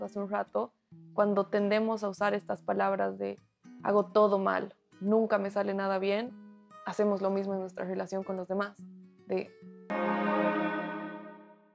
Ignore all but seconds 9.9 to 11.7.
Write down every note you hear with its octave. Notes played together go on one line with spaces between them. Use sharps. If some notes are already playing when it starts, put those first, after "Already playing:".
Already playing: F3 G#3 C#4 D#4